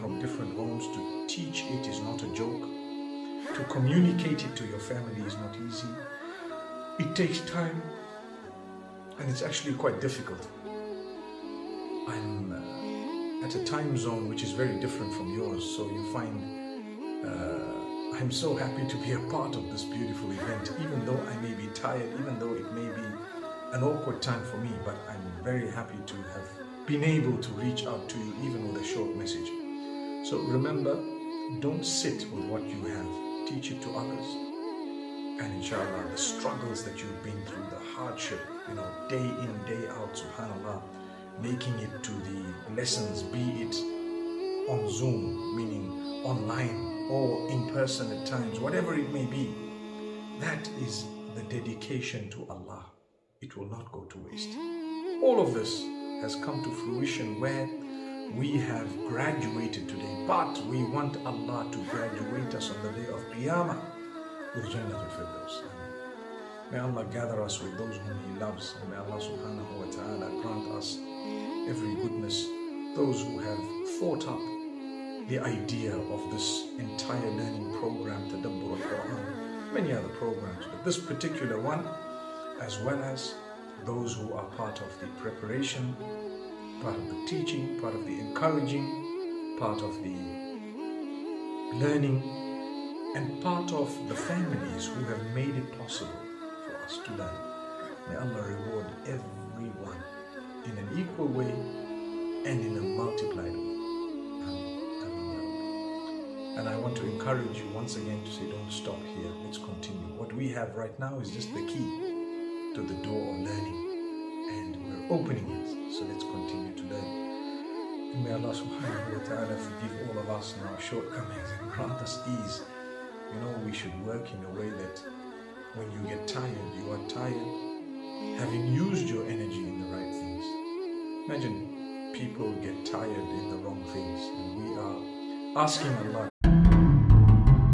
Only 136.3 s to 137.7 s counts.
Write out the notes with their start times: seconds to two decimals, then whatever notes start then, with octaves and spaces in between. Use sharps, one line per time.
136.44 E3
136.65 F3
136.72 E3
136.91 A2
137.10 A2
137.28 A2
137.47 C3